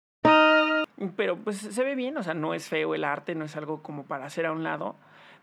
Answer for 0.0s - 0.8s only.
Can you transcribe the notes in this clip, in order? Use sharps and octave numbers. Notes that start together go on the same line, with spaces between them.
D#4 D#5 F6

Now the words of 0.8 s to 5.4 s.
Pero pues se ve bien, o sea, no es feo el arte, no es algo como para hacer a un lado.